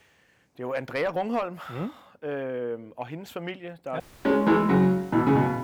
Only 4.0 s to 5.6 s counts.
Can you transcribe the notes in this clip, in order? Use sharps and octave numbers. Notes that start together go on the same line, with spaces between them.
G#3 C#4
E3 G#3
C#3 F#3
B2 E3
C#3
B2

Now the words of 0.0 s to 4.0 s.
det er jo Andrea Rungholm mm. øh, og hendes familie, der Ja.